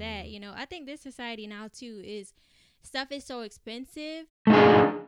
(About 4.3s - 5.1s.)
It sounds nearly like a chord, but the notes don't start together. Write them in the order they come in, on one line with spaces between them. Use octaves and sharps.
A3 D#4 G#4 D4